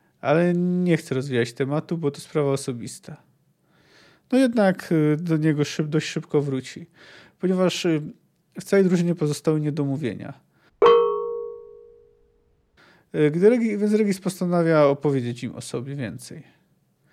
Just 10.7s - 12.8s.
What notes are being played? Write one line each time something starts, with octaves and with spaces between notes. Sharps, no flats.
G#4 A#4 A#5 C#6